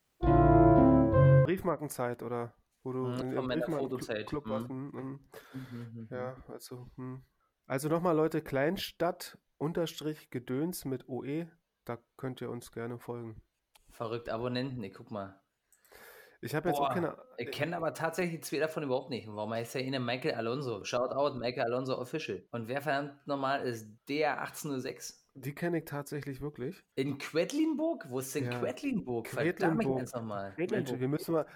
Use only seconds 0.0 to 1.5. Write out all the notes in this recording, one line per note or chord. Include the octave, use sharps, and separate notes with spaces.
A#1 A2 D3 E4 F4
D2 C4
F#2 C#3 C5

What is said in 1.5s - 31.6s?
Briefmarkenzeit, oder? Wo du Mhm, in von meiner Briefmarken- Fotozeit. Club Mhm. warst. Mhm. Mhm. Ja, also. Hm. Also nochmal, Leute, Kleinstadt unterstrich Gedöns mit OE, da könnt ihr uns gerne folgen. Verrückt, Abonnenten, ich guck mal. Ich habe jetzt auch keine. ich kenne aber tatsächlich zwei davon überhaupt nicht. Warum heißt der eine Michael Alonso? Shout out, Michael Alonso Official. Und wer verdammt normal ist der 1806? Die kenne ich tatsächlich wirklich. In Quedlinburg? Wo ist denn Ja. Quedlinburg? Quedlinburg. jetzt nochmal. Mensch, wir müssen mal.